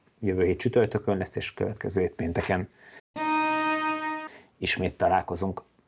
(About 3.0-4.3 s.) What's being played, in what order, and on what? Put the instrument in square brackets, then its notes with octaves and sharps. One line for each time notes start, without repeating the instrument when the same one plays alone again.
[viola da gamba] D#4